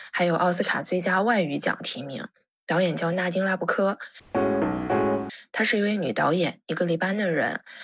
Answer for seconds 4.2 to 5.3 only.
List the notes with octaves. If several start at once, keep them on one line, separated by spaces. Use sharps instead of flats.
A2 G#3 C#4 F#4
B1
A2 G#3 C#4 F#4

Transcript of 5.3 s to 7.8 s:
她是一位女导演，一个黎巴嫩人，